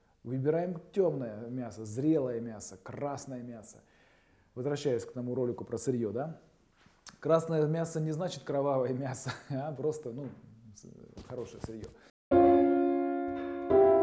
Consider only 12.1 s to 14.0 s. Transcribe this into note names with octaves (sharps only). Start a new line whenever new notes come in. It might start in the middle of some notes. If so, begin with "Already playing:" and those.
C#4 F4
E4 G4